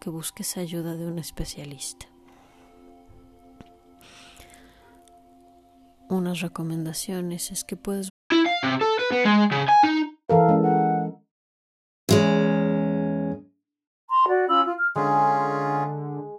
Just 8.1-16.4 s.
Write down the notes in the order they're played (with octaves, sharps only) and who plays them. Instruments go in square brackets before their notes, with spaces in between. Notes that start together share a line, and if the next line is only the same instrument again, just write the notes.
[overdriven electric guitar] E4
F5
C3
A4
B4
B3
G#3
C#3
G#5
D#4
[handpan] E3 A4 A#4 [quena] F5
[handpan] G#3 C#4
[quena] F#5
[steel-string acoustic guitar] E2 G#3 C#4
[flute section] A#5 C6
F#4 D5
C#4 F4 B5 E6
F4
F6
[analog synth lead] D3 [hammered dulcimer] G#3 [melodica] C#4 F4 G#4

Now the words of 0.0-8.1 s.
que busques ayuda de un especialista. Unas recomendaciones es que puedes